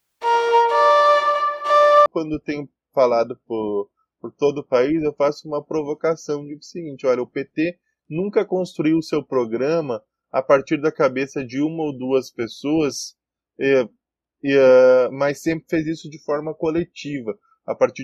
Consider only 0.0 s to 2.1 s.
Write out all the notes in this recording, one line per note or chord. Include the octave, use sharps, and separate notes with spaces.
A#4
D5
D5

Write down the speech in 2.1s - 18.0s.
quando tenho falado por, por todo o país, eu faço uma provocação de o seguinte, olha, o PT nunca construiu o seu programa a partir da cabeça de uma ou duas pessoas, e, e, uh, mas sempre fez isso de forma coletiva, a partir